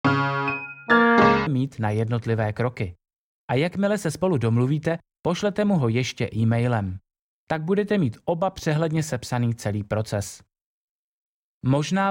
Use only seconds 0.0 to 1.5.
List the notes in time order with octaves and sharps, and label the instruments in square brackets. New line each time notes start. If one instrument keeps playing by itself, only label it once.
[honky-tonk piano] C#3 F6
D#7
[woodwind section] A#3 [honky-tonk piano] F6 G#6 A6
[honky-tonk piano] C#2 G#3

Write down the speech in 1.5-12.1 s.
mít na jednotlivé kroky. A jakmile se spolu domluvíte, pošlete mu ho ještě e-mailem. Tak budete mít oba přehledně sepsaný celý proces. Možná